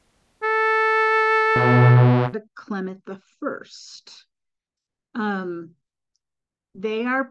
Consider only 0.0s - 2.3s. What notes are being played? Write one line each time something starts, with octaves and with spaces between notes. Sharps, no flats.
A4
B2